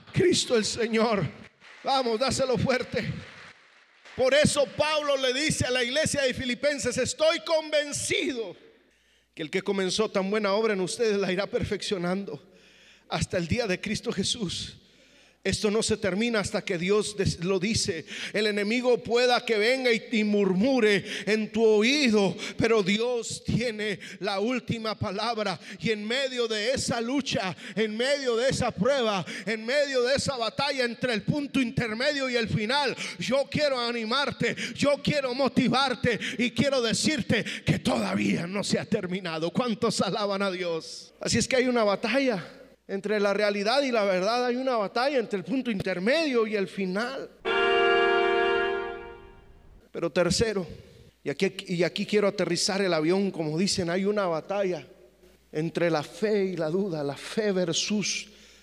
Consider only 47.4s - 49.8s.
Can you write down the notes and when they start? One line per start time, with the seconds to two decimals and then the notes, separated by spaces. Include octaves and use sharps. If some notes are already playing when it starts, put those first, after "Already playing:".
47.46 G#3 A#3 F4 G4 A#4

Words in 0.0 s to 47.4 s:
Cristo el Señor. Vamos, dáselo fuerte. Por eso Pablo le dice a la iglesia de Filipenses, estoy convencido que el que comenzó tan buena obra en ustedes la irá perfeccionando hasta el día de Cristo Jesús. Esto no se termina hasta que Dios lo dice. El enemigo pueda que venga y, murmure en tu oído, pero Dios tiene la última palabra. Y en medio de esa lucha, en medio de esa prueba, en medio de esa batalla entre el punto intermedio y el final, yo quiero animarte, yo quiero motivarte y quiero decirte que todavía no se ha terminado. ¿Cuántos alaban a Dios? Así es que hay una batalla entre la realidad y la verdad hay una batalla entre el punto intermedio y el final.